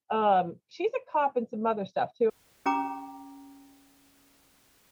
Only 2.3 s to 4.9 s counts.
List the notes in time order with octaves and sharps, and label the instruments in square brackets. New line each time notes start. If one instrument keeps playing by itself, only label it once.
[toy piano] C#4 G4 G5 A#5 D6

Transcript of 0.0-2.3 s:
Um, she's a cop in some other stuff too.